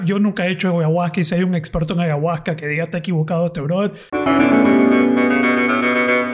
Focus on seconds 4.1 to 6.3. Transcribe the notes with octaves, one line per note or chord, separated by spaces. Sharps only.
D3 D4 F#4
E3 C#4 E4
D3 B3 D4
B2 A3 C#4
B2 G3 B3
B2
B2
B2
C#3
B2
B2
A2
B2
B2
B2